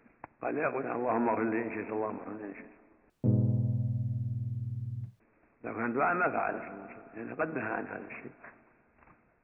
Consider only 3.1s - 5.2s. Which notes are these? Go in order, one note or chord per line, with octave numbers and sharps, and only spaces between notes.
G#2 B2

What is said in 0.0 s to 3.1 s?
قال لا يقول اللهم اغفر لي إن شئت اللهم اغفر لي إن شئت.